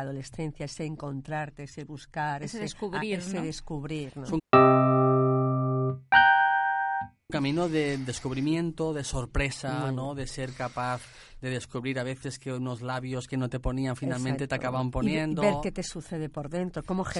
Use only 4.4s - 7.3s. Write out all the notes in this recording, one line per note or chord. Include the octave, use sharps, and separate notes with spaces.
C3 G4 D#5 D6 E6
G5 A#5 F#6 G6